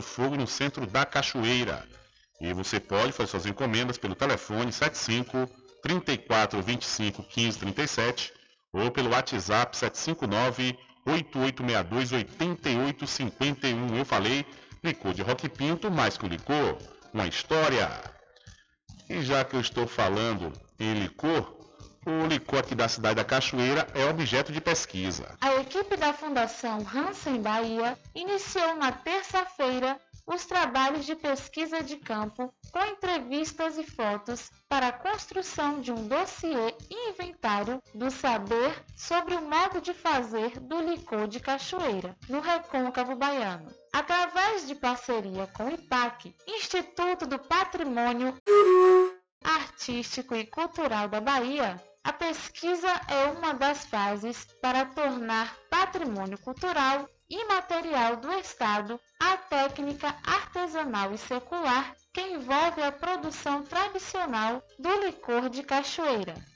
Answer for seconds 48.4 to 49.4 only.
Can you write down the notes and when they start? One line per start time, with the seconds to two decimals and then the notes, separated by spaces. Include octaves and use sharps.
48.48 G#4
48.64 F#4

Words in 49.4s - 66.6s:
Artístico e Cultural da Bahia, a pesquisa é uma das fases para tornar patrimônio cultural imaterial do Estado a técnica artesanal e secular que envolve a produção tradicional do licor de cachoeira.